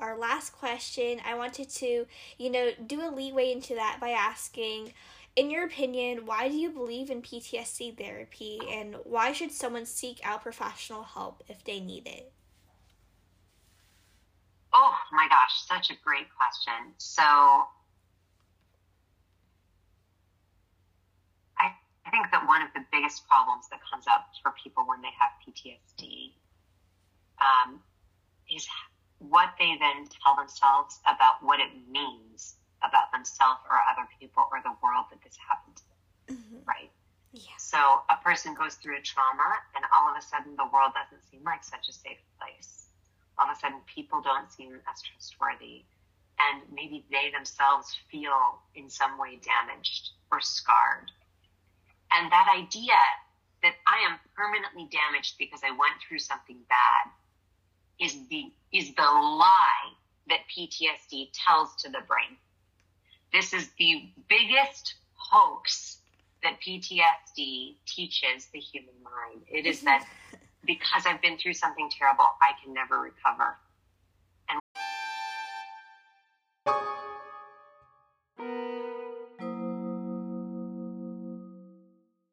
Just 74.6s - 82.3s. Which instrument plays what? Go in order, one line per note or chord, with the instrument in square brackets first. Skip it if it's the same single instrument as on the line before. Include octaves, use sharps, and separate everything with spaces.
[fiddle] G5 A5
[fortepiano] D5 G#5 C#6 D#6
[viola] B3 [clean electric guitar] A#4 A#5
[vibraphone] F#3 A#3 E4 C5 D#6